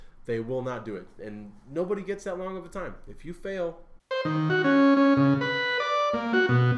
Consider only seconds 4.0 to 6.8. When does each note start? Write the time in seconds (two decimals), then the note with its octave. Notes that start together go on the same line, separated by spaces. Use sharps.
4.11 C5
4.25 D#3
4.50 F#4
4.64 C#4
4.97 C#4
5.17 C#3
5.41 B4
5.80 D5
6.14 A#3
6.33 F#4
6.49 B2